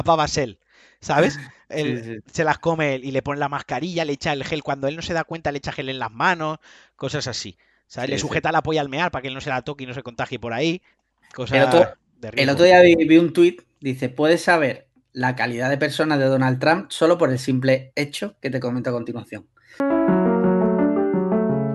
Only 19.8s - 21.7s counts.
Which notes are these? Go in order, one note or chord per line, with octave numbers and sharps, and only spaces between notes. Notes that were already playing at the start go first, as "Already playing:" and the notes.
Already playing: C#4
E4
F#3
A#3
F#3
A3
D4
G4
F#3
A3
C#3